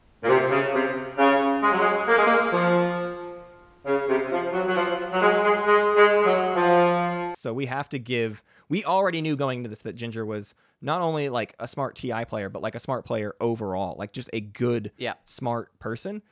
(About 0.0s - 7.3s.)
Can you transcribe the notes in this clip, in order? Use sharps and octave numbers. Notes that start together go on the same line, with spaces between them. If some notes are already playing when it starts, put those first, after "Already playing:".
A#2
C3
C#3
C3
C#3
G#3
F#3
G#3
A#3
G#3
A#3
F3
C#3
C3
F3
F#3
F#3
F3
F#3
G#3
G#3
G#3
G#3
G#3
F#3
F3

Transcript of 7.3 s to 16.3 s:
So we have to give. We already knew going into this that Ginger was not only like a smart TI player, but like a smart player overall. Like just a good, Yeah. smart person.